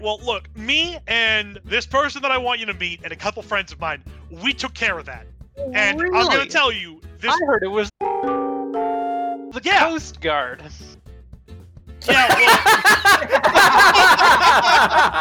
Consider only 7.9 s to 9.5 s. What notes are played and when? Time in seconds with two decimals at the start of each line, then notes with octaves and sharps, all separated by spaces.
8.01 G4 G#4 A#4 G5 G#5 A#5
8.23 C#4 B4 D6
8.74 A4 F5 A5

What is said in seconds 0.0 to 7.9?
well, look, me and this person that I want you to meet and a couple friends of mine, we took care of that. And I'm Really? gonna tell you, this. I heard it was